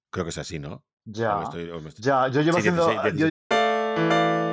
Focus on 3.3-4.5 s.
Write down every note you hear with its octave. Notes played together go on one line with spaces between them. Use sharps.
A3 D5 F5
E3
D5 F5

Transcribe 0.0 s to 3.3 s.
Creo que es así, ¿no? Me ya, estoy- o me estoy- ya. Yo llevo Sí, 16, haciendo, yo 16.